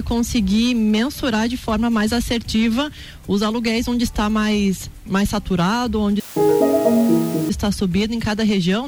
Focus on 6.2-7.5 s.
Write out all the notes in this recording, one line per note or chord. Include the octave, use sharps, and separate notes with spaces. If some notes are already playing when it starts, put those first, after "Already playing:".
D#3 G#4
A#4
C#4 D#5
E5
A#3 D#5
E3
D#3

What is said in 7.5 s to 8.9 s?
está subido em cada região,